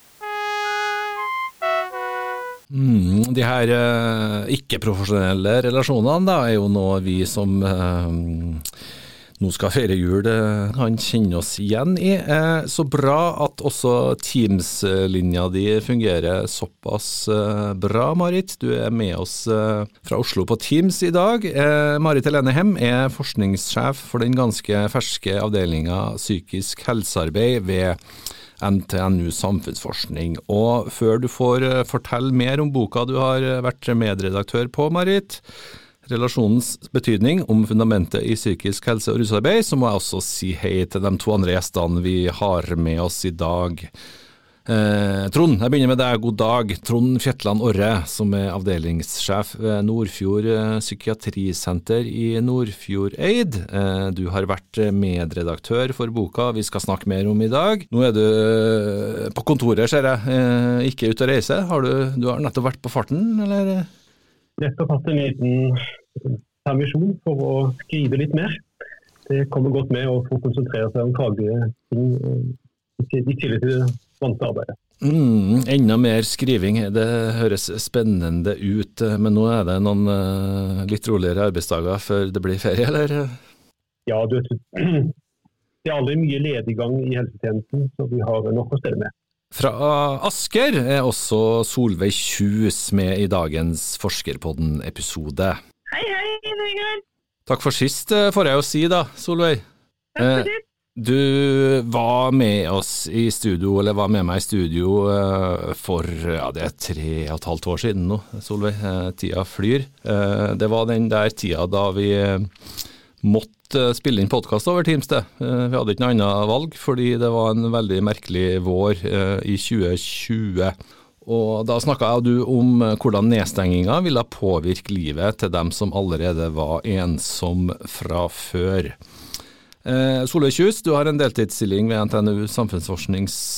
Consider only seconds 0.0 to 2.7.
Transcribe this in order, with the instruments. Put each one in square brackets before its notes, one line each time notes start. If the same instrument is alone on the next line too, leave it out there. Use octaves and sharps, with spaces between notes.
[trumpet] G#4
[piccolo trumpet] F#6
C6
[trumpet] F#4 [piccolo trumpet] E5
[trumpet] F#4 [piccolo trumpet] B4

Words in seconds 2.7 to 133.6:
Mm, de her eh, ikke-profesjonelle relasjonene da, er jo noe vi som eh, nå skal feire jul, uh, kan kjenne oss igjen i. så bra at også Teams-linja di fungerer såpass bra, Marit. Du er med oss fra Oslo på Teams i dag. Marit Helene Hem er forskningssjef for den ganske ferske avdelinga psykisk helsearbeid ved NTNU samfunnsforskning. Og før du får eh, fortelle mer om boka du har eh, vært medredaktør på, Marit, relasjonens betydning om fundamentet i psykisk helse og rusarbeid, så må jeg også si hei til de to andre gjestene vi har med oss i dag. Eh, Trond, jeg begynner med deg. God dag. Trond Fjetland Orre, som er avdelingssjef ved Nordfjord eh, psykiatrisenter i Nordfjordeid. Eh, du har vært medredaktør for boka vi skal snakke mer om i dag. Nå er du eh, på kontoret, ser jeg. Eh, ikke ute å reise. Har du, du, har nettopp vært på farten, eller? Nettopp hatt en liten permisjon for å skrive litt mer. det kommer godt med å få konsentrere seg om faglige ting i tillegg til det vante arbeidet. Mm, enda mer skriving, det høres spennende ut. Men nå er det noen uh, litt roligere arbeidsdager før det blir ferie, eller? Ja, du vet, det er aldri mye lediggang i helsetjenesten, så vi har nok å stelle med. Fra Asker er også Solveig Kjus med i dagens Forskerpodden-episode. Hei, hei, Vegard. Takk for sist, eh, får jeg jo si da, Solveig. Takk for sist. Du var med oss i studio, eller var med meg i studio uh, for ja, det er tre og et halvt år siden nå, Solveig. Uh, tida flyr. Uh, det var den der tida da vi måtte spille inn podkast over Teams. det. vi hadde ikke noe annet valg, fordi det var en veldig merkelig vår i 2020. Og Da snakka du om hvordan nedstenginga ville påvirke livet til dem som allerede var ensom fra før. Eh, Solveig Kjus, du har en deltidsstilling ved NTNU Samfunnsforsknings